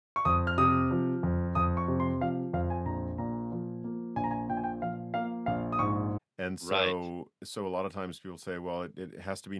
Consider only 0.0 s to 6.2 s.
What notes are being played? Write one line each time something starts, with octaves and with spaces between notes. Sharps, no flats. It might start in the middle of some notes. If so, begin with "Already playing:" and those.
C#6
F2 D#6
F6
C3 D#6
F3
F2
F2 D#6
C#6
C3
C6
F3 F5
F2 F5
G#5
A#1 A#5
A#2 A#5
F3
A#3
A#1 G#5
A#5
G#5
A#2 G5
G#5
G5
F3 F5
A#3 F5
A#1 F5
D#6
G#2 C#6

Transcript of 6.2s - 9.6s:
And so so a lot of times people say, well, it, it has to be